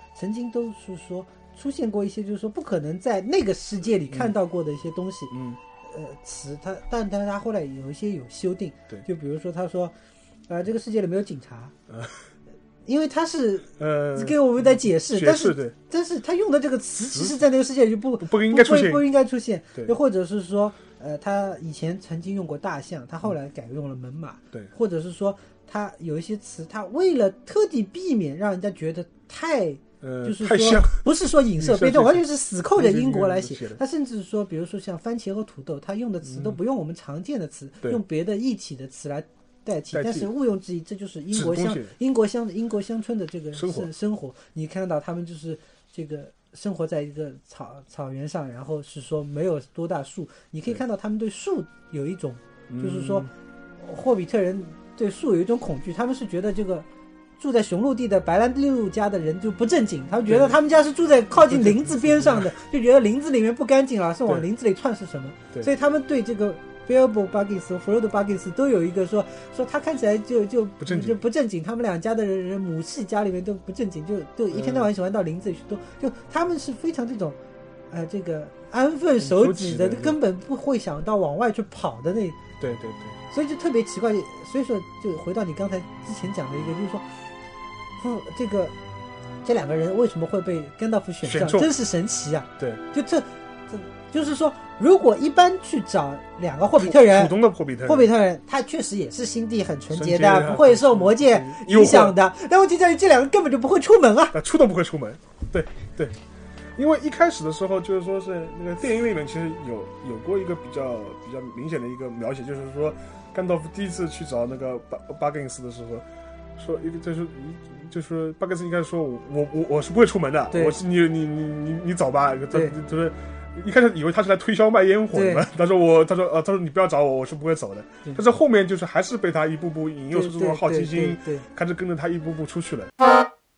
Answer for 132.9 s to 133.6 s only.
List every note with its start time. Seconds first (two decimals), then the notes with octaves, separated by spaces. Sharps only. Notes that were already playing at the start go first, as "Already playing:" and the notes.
133.00 C4
133.03 B3
133.07 A#4
133.10 D#5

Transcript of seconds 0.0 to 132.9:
曾经都是说出现过一些，就是说不可能在那个世界里看到过的一些东西。嗯呃词，他但但是他后来有一些有修订，对。就比如说他说，啊、这个世界里没有警察，呃因为他是呃，给我们在解释，解但是但是他用的这个词，其实在那个世界里就不不不应该出现不不应该出现，又或者是说，呃，他以前曾经用过大象，他后来改用了门马，对或者是说他有一些词，他为了特地避免让人家觉得太呃就是说，不是说影射悲痛，影射是完全是死扣着英国来写。他甚至说，比如说像番茄和土豆，他用的词都不用我们常见的词，用别的一体的词来但是毋庸置疑，这就是英国乡英国乡英国乡村的这个生活。生生活。你看到他们就是这个生活在一个草草原上，然后是说没有多大树，你可以看到他们对树有一种就是嗯说，霍比特人对树有一种恐惧，他们是觉得这个住在雄鹿地的白兰地路家的人就不正经，他们觉得他们家是住在靠近林子边上的，就觉得林子里面不干净了，是往林子里窜是什么？所以他们对这个。Bilbo Baggins 和 Frodo Baggins 都有一个说 说他看起来就就不正经。就不正经，他们两家的人人母系家里面都不正经，就就一天到晚喜欢到林子里去，都就他们是非常这种，呃，这个安分守守己的，根本不会想到往外去跑的那对对对，所以就特别奇怪，所以说就回到你刚才之前讲的一个，就是说，嗯，这个这两个人为什么会被甘道夫选上，真是神奇啊！对，就，这就是说，如果一般去找两个霍比特人普，通的霍比特人，霍比特人他确实也是心地很纯洁的，不会受魔界影响的。但问题在于这两个根本就不会出门啊！啊，出都不会出门。对对，因为一开始的时候就是说是那个电影里面其实有有过一个比较比较明显的一个描写，就是说甘道夫第一次去找那个巴巴根斯的时候，说一个就是就是巴根斯应该说我我我我是不会出门的，对我是你你你你你走吧，就是。一开始以为他是来推销卖烟火的嘛，他说我，他说呃，他说你不要找我，我是不会走的。但是后面就是还是被他一步步引诱出这种好奇心，对开始跟着他一步步出去了。